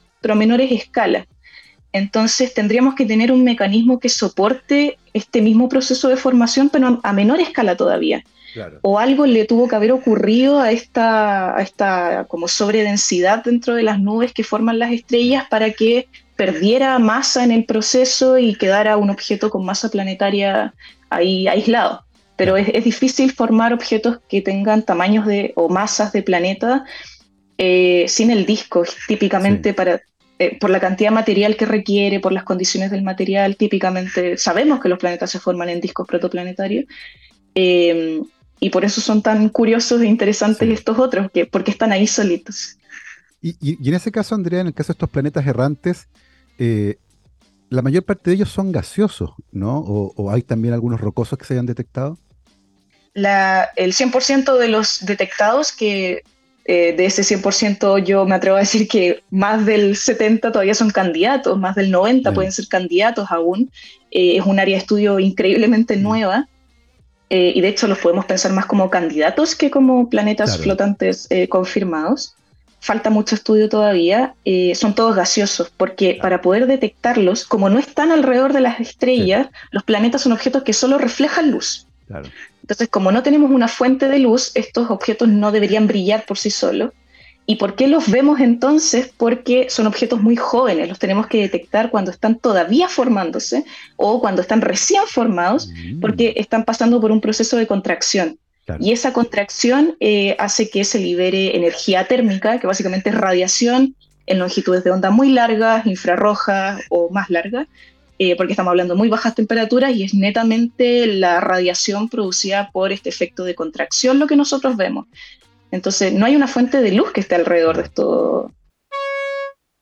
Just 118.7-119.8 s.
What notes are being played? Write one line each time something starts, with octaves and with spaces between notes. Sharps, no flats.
C#5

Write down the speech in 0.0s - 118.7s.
pero a menores escalas. Entonces tendríamos que tener un mecanismo que soporte este mismo proceso de formación, pero a menor escala todavía. O algo le tuvo que haber ocurrido a esta, a esta como sobredensidad dentro de las nubes que forman las estrellas para que perdiera masa en el proceso y quedara un objeto con masa planetaria ahí aislado. Pero es, difícil formar objetos que tengan tamaños de, o masas de planeta eh, sin el disco, típicamente para eh, por la cantidad de material que requiere, por las condiciones del material, típicamente sabemos que los planetas se forman en discos protoplanetarios. Eh, y por eso son tan curiosos e interesantes estos otros, que, porque están ahí solitos. Y, en ese caso, Andrea, en el caso de estos planetas errantes, eh, la mayor parte de ellos son gaseosos, ¿no? ¿O, hay también algunos rocosos que se hayan detectado? el 100% de los detectados que eh, de ese 100% yo me atrevo a decir que más del 70 todavía son candidatos, más del 90 pueden ser candidatos aún. Eh, es un área de estudio increíblemente nueva eh, y de hecho los podemos pensar más como candidatos que como planetas flotantes confirmados. Falta mucho estudio todavía, son todos gaseosos, porque para poder detectarlos, como no están alrededor de las estrellas, los planetas son objetos que solo reflejan luz. Claro. Entonces, como no tenemos una fuente de luz, estos objetos no deberían brillar por sí solos. ¿Y por qué los vemos entonces? Porque son objetos muy jóvenes, los tenemos que detectar cuando están todavía formándose o cuando están recién formados, mm. porque están pasando por un proceso de contracción. Y esa contracción eh, hace que se libere energía térmica, que básicamente es radiación en longitudes de onda muy largas, infrarrojas o más largas, eh, porque estamos hablando de muy bajas temperaturas y es netamente la radiación producida por este efecto de contracción lo que nosotros vemos. Entonces, no hay una fuente de luz que esté alrededor de esto.